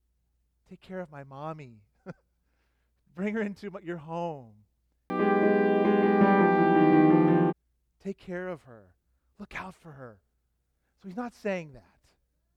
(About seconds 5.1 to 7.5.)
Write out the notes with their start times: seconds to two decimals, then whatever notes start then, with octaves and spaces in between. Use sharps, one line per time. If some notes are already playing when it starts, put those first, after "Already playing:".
Already playing: F#3 B3 D#4 G4
5.19 G#3
5.43 G#3
5.85 G#3
6.03 G#3
6.21 G3
6.39 F3
6.57 E3
6.75 D#3
6.92 D#3
7.10 F3
7.28 F3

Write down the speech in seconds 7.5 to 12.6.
Take care of her. Look out for her. So he's not saying that.